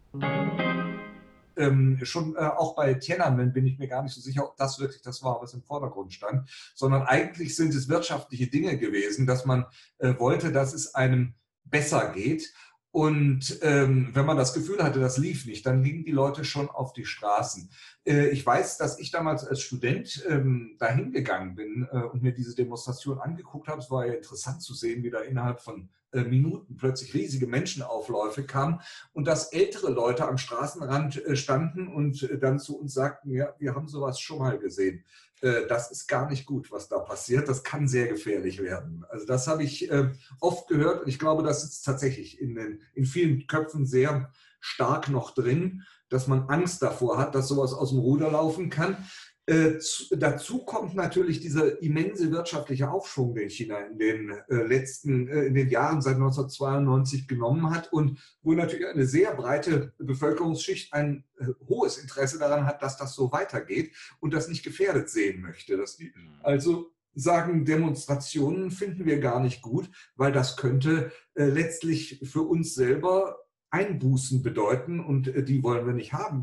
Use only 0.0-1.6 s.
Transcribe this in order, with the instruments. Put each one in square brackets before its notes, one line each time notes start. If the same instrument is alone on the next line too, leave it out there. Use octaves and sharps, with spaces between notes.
[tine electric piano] C#3
[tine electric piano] C3 D#3 [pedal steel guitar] G#3 C#4 G#4 C#5
[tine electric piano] D#3 G3
F3 G#3
[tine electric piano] F3 G#3 [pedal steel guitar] C4 D#4 G4 C5 D#5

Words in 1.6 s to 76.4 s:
ähm, schon äh, auch bei Tiananmen bin ich mir gar nicht so sicher, ob das wirklich das war, was im Vordergrund stand, sondern eigentlich sind es wirtschaftliche Dinge gewesen, dass man äh, wollte, dass es einem besser geht. Und ähm, wenn man das Gefühl hatte, das lief nicht, dann liegen die Leute schon auf die Straßen. Äh, ich weiß, dass ich damals als Student ähm, dahin gegangen bin äh, und mir diese Demonstration angeguckt habe. Es war ja interessant zu sehen, wie da innerhalb von Minuten plötzlich riesige Menschenaufläufe kamen und dass ältere Leute am Straßenrand äh, standen und äh, dann zu uns sagten, ja, wir haben sowas schon mal gesehen. Äh, das ist gar nicht gut, was da passiert. Das kann sehr gefährlich werden. Also das habe ich oft gehört und ich glaube, das ist tatsächlich in, den, in vielen Köpfen sehr stark noch drin dass man Angst davor hat, dass sowas aus dem Ruder laufen kann. Äh, zu, dazu kommt natürlich dieser immense wirtschaftliche Aufschwung, den China in den äh, letzten, äh, in den Jahren seit 1992 genommen hat und wo natürlich eine sehr breite Bevölkerungsschicht ein hohes Interesse daran hat, dass das so weitergeht und das nicht gefährdet sehen möchte. Dass die, mhm. also sagen, Demonstrationen finden wir gar nicht gut, weil das könnte letztlich für uns selber Einbußen bedeuten und äh, die wollen wir nicht haben.